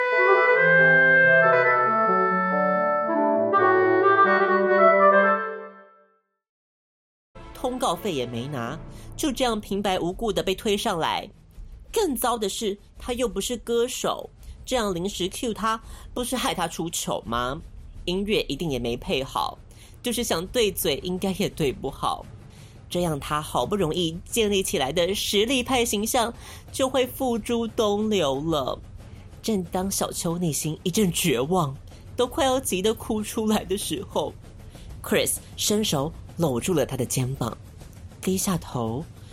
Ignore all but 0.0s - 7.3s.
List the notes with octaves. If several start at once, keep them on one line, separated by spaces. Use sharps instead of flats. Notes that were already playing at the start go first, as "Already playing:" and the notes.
Already playing: B4
A3
F#4
G4
A3 A4
B4
E3 C5
C3
E3
C3
B2 A4
B4
B2 A4
A3
F#3
F#3
D3
A3
A3
E4
G3 D4
A2
G4
A2 F#4
A2
A2 G4
G4
G3 F#4
G4
G3 F#4
G3 F#4
E5
G3
D5
G3 C5
A4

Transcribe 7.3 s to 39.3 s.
通告费也没拿，就这样平白无故的被推上来。更糟的是，他又不是歌手，这样临时 cue 他，不是害他出糗吗？音乐一定也没配好，就是想对嘴，应该也对不好。这样他好不容易建立起来的实力派形象，就会付诸东流了。正当小秋内心一阵绝望，都快要急得哭出来的时候，Chris 伸手。搂住了他的肩膀，低下头，